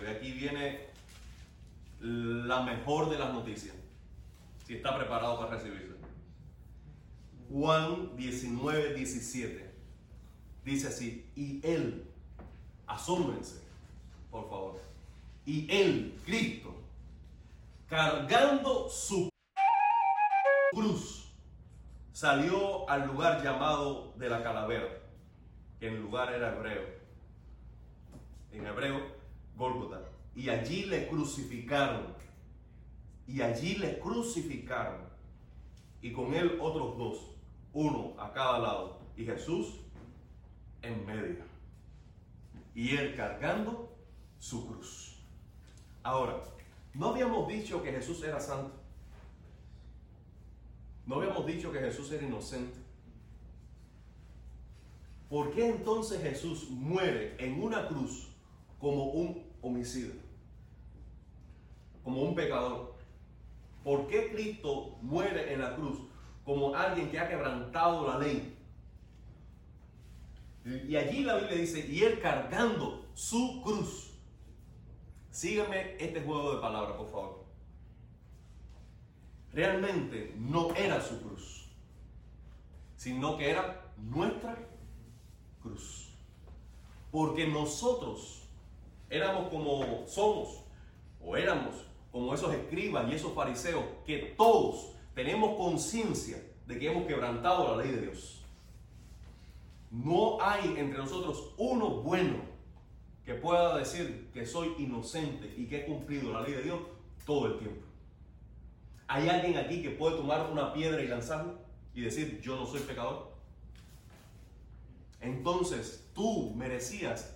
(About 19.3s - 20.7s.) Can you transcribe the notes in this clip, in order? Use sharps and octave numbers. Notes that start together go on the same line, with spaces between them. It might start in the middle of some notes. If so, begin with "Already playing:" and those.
G5
A#5
G5
G#5
A#5
G5
G#5
G5
C#5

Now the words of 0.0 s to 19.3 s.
Y aquí viene la mejor de las noticias. Si está preparado para recibirse. Juan 19, 17. Dice así, y Él, asómbrense, por favor, y Él, Cristo, cargando su